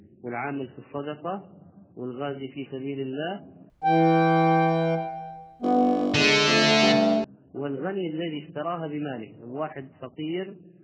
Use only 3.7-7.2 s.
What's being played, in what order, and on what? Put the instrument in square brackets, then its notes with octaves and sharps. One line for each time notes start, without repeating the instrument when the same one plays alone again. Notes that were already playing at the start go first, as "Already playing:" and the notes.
[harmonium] E3 G5
[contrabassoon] G1 [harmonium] B3
[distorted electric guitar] D3 [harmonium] G#3
[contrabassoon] F2 [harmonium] A3
[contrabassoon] G2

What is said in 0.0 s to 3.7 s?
والعامل في الصدقة والغازي في سبيل الله